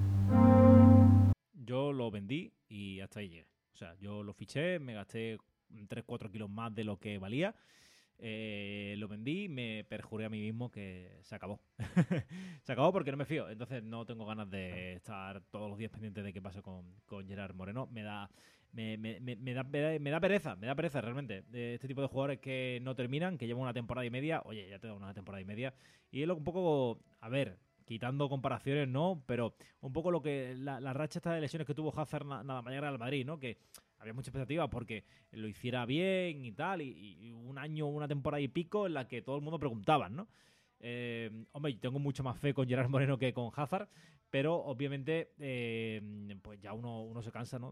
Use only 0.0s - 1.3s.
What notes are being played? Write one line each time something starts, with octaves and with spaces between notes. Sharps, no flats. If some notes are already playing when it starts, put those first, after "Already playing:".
Already playing: G2
A#3 C4